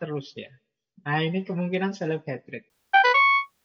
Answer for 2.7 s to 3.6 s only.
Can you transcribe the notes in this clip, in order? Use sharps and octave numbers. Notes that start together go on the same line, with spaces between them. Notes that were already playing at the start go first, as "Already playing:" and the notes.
G5
B4
C#6